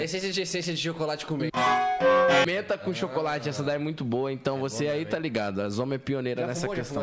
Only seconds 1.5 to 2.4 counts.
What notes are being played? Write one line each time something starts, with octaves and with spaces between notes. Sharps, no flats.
B2 B3 C6
G#4 F#5
F#2 C5
C#3 F#3 C#4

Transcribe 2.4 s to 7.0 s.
Menta com chocolate, essa daí é muito boa. Então você aí tá ligado. A Zoma é pioneira Já nessa fumou, já questão.